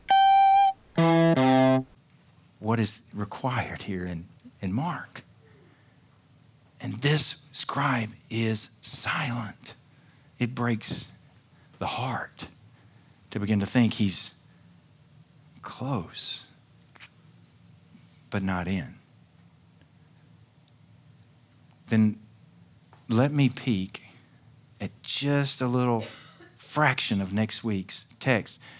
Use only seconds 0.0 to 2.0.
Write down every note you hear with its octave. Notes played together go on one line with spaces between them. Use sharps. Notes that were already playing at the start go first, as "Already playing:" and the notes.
G5
E3
C3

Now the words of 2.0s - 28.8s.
what is required here in, in Mark. And this scribe is silent. It breaks the heart to begin to think he's close, but not in. Then let me peek at just a little fraction of next week's text